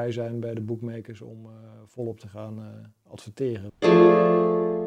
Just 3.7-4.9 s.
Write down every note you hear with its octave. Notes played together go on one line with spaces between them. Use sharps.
F3 A3 G#4 D5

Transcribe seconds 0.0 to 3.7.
high zijn bij de boekmakers om volop te gaan adverteren.